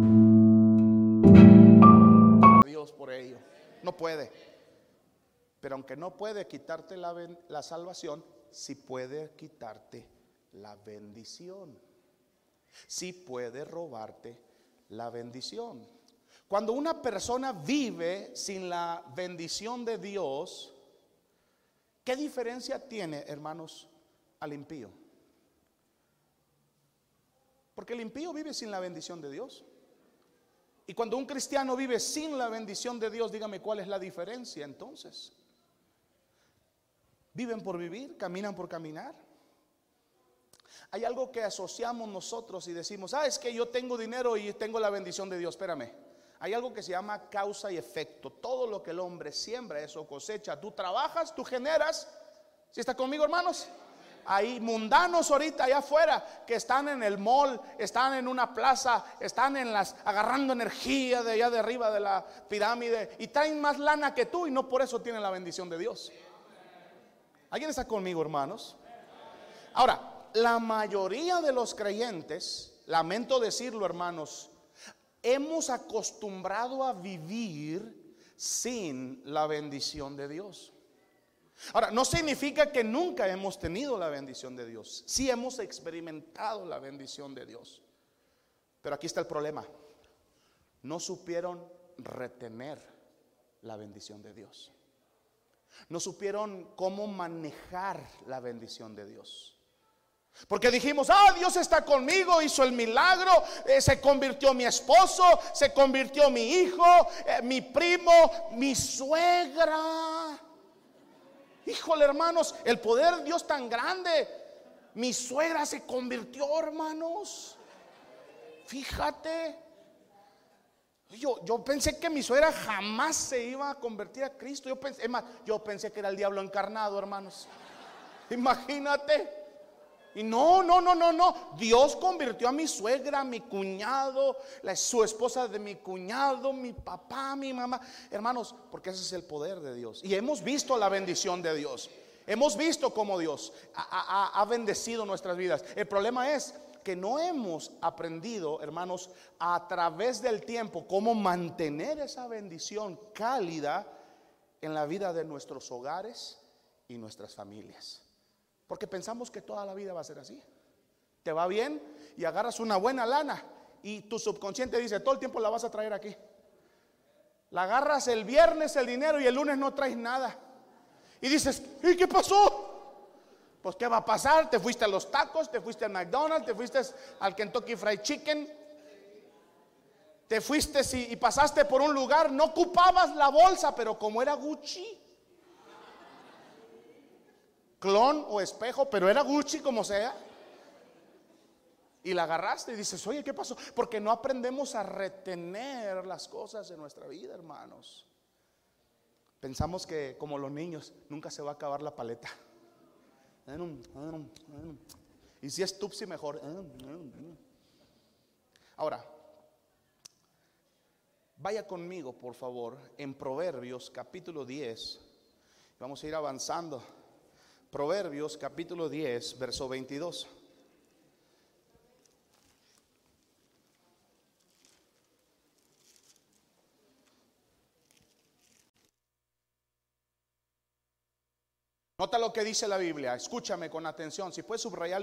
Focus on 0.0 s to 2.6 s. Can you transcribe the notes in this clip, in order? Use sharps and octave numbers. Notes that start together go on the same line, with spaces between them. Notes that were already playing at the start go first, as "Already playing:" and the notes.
Already playing: A2
A2 E3 G3
D6
C#6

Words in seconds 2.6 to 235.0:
Dios por ello. No puede. Pero aunque no puede quitarte la, la salvación, sí puede quitarte la bendición sí puede robarte la bendición. Cuando una persona vive sin la bendición de Dios, ¿qué diferencia tiene, hermanos, al impío? Porque el impío vive sin la bendición de Dios. Y cuando un cristiano vive sin la bendición de Dios, dígame cuál es la diferencia entonces. Viven por vivir, caminan por caminar. Hay algo que asociamos nosotros y decimos, ah, es que yo tengo dinero y tengo la bendición de Dios. Espérame. Hay algo que se llama causa y efecto. Todo lo que el hombre siembra, eso cosecha. Tú trabajas, tú generas. ¿Si está conmigo, hermanos? Hay mundanos ahorita allá afuera que están en el mall, están en una plaza, están en las agarrando energía de allá de arriba de la pirámide y traen más lana que tú y no por eso tienen la bendición de Dios. ¿Alguien está conmigo, hermanos? Ahora, la mayoría de los creyentes, lamento decirlo hermanos, hemos acostumbrado a vivir sin la bendición de Dios. Ahora, no significa que nunca hemos tenido la bendición de Dios. Sí hemos experimentado la bendición de Dios. Pero aquí está el problema. No supieron retener la bendición de Dios. No supieron cómo manejar la bendición de Dios. Porque dijimos, ah, Dios está conmigo, hizo el milagro, eh, se convirtió mi esposo, se convirtió mi hijo, eh, mi primo, mi suegra. Híjole, hermanos, el poder de Dios tan grande. Mi suegra se convirtió, hermanos. Fíjate. Yo, yo pensé que mi suegra jamás se iba a convertir a Cristo. Yo pensé, más, yo pensé que era el diablo encarnado, hermanos. Imagínate. Y no, no, no, no, no. Dios convirtió a mi suegra, a mi cuñado, la, su esposa de mi cuñado, mi papá, mi mamá. Hermanos, porque ese es el poder de Dios. Y hemos visto la bendición de Dios. Hemos visto cómo Dios ha, bendecido nuestras vidas. El problema es que no hemos aprendido, hermanos, a través del tiempo cómo mantener esa bendición cálida en la vida de nuestros hogares y nuestras familias. Porque pensamos que toda la vida va a ser así. Te va bien y agarras una buena lana y tu subconsciente dice, todo el tiempo la vas a traer aquí. La agarras el viernes el dinero y el lunes no traes nada. Y dices, ¿y qué pasó? Pues ¿qué va a pasar? Te fuiste a los tacos, te fuiste al McDonald's, te fuiste al Kentucky Fried Chicken. Te fuiste y, pasaste por un lugar, no ocupabas la bolsa, pero como era Gucci, clon o espejo, pero era Gucci como sea. Y la agarraste y dices, oye, ¿qué pasó? Porque no aprendemos a retener las cosas en nuestra vida, hermanos. Pensamos que como los niños, nunca se va a acabar la paleta. Y si es Tupsi, mejor. Ahora, vaya conmigo, por favor, en Proverbios capítulo 10. Vamos a ir avanzando. Proverbios capítulo 10, verso 22. Nota lo que dice la Biblia, escúchame con atención. Si puedes subrayar